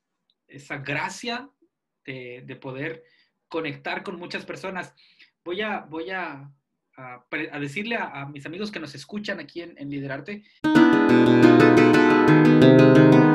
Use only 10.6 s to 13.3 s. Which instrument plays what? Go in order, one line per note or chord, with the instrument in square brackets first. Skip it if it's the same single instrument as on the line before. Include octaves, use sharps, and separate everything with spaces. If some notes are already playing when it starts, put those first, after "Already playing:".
[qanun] D#4
B3 D4 E4
G#3
B2
B2
B3 D#4 F4
G#3 A4 B4
B2 A4 B4
B2 A4 B4
G#3
D#3
B3
C3
G#3
D#3
B3